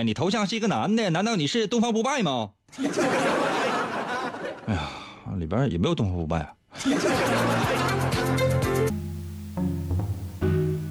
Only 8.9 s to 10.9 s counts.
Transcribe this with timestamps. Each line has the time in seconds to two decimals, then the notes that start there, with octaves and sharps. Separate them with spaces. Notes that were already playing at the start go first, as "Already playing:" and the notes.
Already playing: F2 D#3 G#3
9.56 F2 C3 D#3 F#3 G#3 C#4
9.90 F#2
9.99 G#2
10.41 F#2 D#3 G#3 D#4 F#4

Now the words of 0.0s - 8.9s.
你头像是一个男的，难道你是东方不败吗？”哎呀，里边也没有东方不败啊。